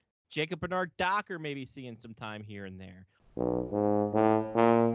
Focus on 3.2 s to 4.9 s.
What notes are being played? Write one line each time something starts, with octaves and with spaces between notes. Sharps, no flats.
B1
G#2
A2
A#2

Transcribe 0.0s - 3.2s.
Jacob Bernard Docker maybe seeing some time here and there.